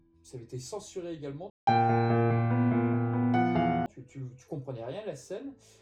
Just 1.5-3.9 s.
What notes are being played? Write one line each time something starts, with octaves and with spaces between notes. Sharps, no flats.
A#2 G5
A#2
A#2
A#2
B3
A#2
A#2
B3
F3 F#5
E2 F5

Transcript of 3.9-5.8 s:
Tu, tu, tu comprenais rien la scène.